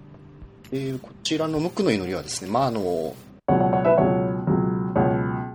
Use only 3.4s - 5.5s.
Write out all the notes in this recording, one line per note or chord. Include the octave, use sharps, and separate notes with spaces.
C#2 B2 F#3 C#5 F#5
C#5 F#5
C#5 F#5
B4 E5
C#2 B2 F#3 C#5 F#5
C#2 B2 F#3
C#2 B2 F#3 C#5 F#5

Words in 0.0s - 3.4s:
えーこちらの無垢の祈りはですね、まあ、あの、